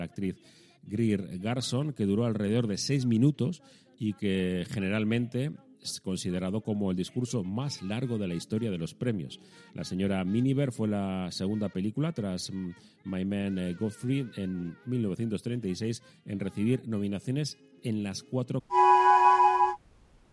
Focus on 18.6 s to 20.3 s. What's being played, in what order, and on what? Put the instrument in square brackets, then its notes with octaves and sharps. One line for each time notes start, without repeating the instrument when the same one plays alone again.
[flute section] F#4 G#5 B5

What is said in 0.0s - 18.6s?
la actriz Greer Garson, que duró alrededor de seis minutos y que generalmente considerado como el discurso más largo de la historia de los premios. La señora Miniver fue la segunda película tras mm, My Man eh, Godfrey en 1936 en recibir nominaciones en las cuatro